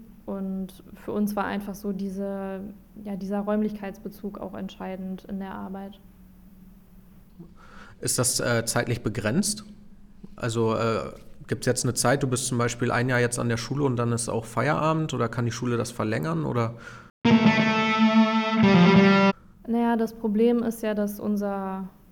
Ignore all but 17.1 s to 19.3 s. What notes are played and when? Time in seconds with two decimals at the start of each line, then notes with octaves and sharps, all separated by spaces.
17.25 A#3
17.31 A3
17.46 A3
17.60 A3
18.63 G3
18.74 F3
18.85 G3
18.96 G3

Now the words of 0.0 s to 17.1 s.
und für uns war einfach so diese, ja, dieser Räumlichkeitsbezug auch entscheidend in der Arbeit. Ist das äh, zeitlich begrenzt? Also äh, gibt es jetzt eine Zeit, du bist zum Beispiel ein Jahr jetzt an der Schule und dann ist auch Feierabend oder kann die Schule das verlängern oder?